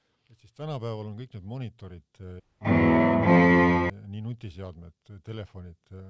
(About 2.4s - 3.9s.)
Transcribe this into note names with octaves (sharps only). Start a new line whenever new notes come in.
E2 G#2 F#3
F2 F3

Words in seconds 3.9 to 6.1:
nii nutiseadmed, telefonid,